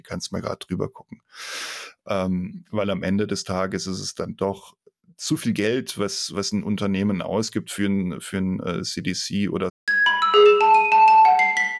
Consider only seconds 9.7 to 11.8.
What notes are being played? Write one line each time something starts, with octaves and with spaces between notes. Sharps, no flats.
G#6
B5
E6
G#4
E7
A5
D#7
A5
A5
F#5
C7
B6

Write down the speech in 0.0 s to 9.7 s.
kannst du mal gerade drüber gucken. Ähm, weil am Ende des Tages ist es dann doch zu viel Geld, was, was ein Unternehmen ausgibt für ein, für ein äh, CDC oder